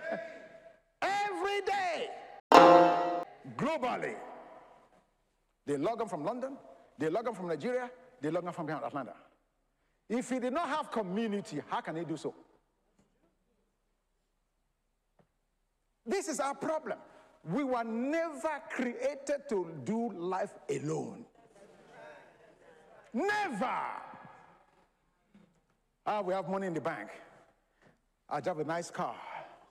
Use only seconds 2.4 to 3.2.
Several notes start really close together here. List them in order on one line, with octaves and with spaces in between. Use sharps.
D#4 F3 E3